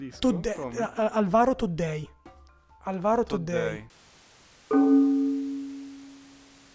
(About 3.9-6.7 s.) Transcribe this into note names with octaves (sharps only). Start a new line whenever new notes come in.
C#4 A4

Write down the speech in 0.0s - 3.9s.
Todde, Alvaro Toddei. Alvaro Toddei.